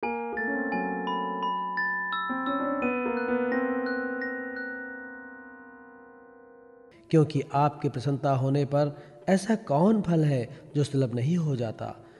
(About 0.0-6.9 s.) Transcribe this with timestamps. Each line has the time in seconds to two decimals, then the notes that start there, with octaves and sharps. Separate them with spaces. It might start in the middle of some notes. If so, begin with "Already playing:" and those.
0.03 A#3 G#5
0.33 A#3
0.37 A3 A6
0.47 C#4
0.55 C4
0.72 F#3 G#5
1.07 B5
1.43 B5
1.77 A6
2.13 E6
2.29 C4
2.46 C#4 E6
2.59 D4
2.64 C#4
2.82 B3 D#7
3.06 A#3
3.17 F#6
3.28 B3
3.51 C4 A#6
3.86 F#6
4.22 A#6
4.56 F#6